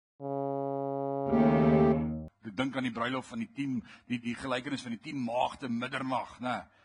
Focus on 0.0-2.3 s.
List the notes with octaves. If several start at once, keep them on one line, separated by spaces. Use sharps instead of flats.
C#3
D#2 A3 G4